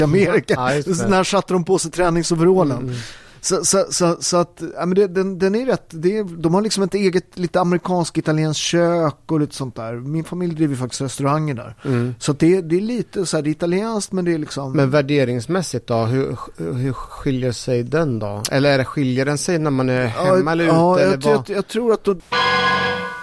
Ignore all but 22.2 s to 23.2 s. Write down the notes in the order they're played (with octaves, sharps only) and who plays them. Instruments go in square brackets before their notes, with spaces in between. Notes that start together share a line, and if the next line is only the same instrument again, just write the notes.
[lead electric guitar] C#2 F#2 [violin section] B4 C6 G#6 [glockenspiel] B5 D6 F#6